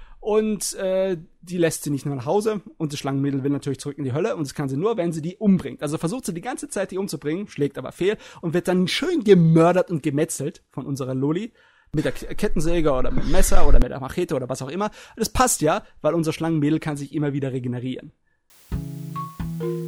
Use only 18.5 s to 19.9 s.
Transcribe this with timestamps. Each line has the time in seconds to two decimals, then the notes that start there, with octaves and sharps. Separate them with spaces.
18.72 C#3 E3
19.16 C#6
19.40 E3 B3
19.60 F4 A#4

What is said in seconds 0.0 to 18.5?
und äh, die lässt sie nicht nur nach Hause und das Schlangenmädel will natürlich zurück in die Hölle und das kann sie nur, wenn sie die umbringt. Also versucht sie die ganze Zeit, die umzubringen, schlägt aber fehl und wird dann schön gemördert und gemetzelt von unserer Loli mit der Kettensäge oder mit dem Messer oder mit der Machete oder was auch immer. Das passt ja, weil unser Schlangenmädel kann sich immer wieder regenerieren.